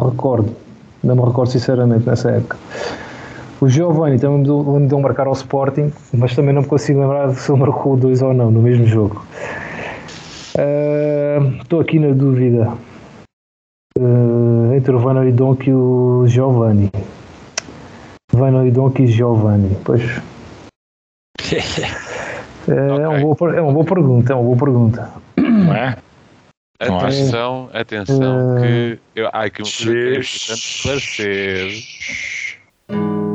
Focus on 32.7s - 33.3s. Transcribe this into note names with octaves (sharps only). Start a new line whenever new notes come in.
G#2 E3 G#3 D5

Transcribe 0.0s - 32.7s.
recordo, não me recordo sinceramente nessa época. O Giovanni também me deu, marcar ao Sporting, mas também não me consigo lembrar se ele marcou dois ou não no mesmo jogo. Uh, estou aqui na dúvida uh, entre o Vano Donk e o Giovanni. Vano Donk e Giovanni, pois. é, okay. é, uma boa, é uma boa pergunta, é uma boa pergunta. Não é? Atenção, atenção, uh, que eu, há aqui um que é importante esclarecer